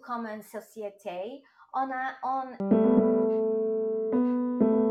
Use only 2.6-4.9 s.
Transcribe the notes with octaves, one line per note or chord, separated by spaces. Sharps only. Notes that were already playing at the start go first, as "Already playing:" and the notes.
Already playing: G3
A3
B3
A3
B3
A3
B3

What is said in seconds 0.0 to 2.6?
comme une société, on, a, on